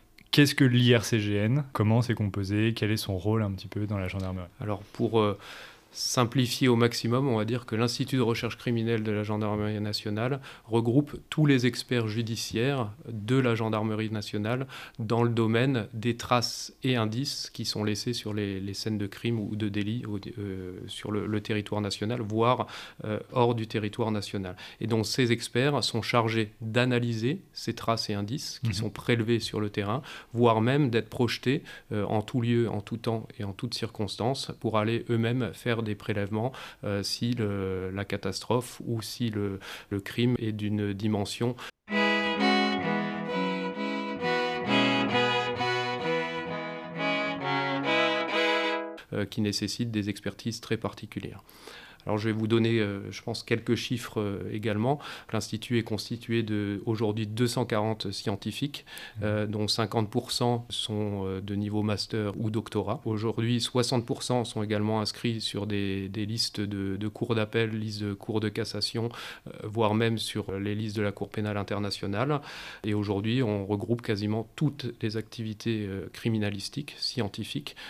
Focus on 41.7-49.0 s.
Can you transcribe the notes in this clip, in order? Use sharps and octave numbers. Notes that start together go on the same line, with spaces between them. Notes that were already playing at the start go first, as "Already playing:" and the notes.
G#3 E4 G#4 B4
G#3 C#4 F#4
E3 G#3 B3
F#3 C#4 E4 B4
G#3 C#4 E4 B4
E3 B3 F#4 B4
B2 G#3 C#4 E4 G#4
B2 B3 G#4 B4
B2 B3 F#4 B4
E3 B3 E4 B4
E3 G#3 B3
E3 G#3 C#4
C#3 F#3 C#4
G#3 E4 B4
G#3 E4 G#4 B4